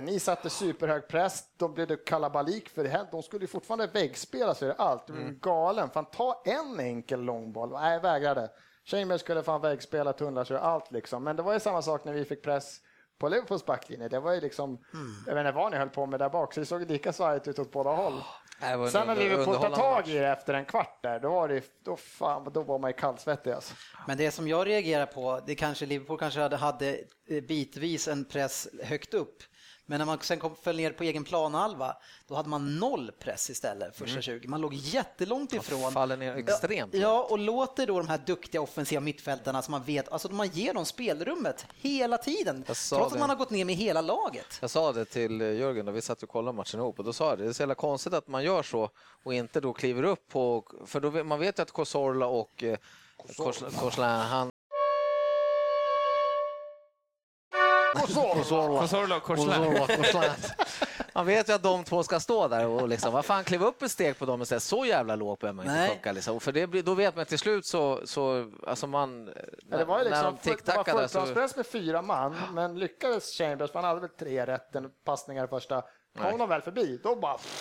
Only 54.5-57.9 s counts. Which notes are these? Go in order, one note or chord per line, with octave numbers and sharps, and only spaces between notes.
D5 C#6
F#4 D5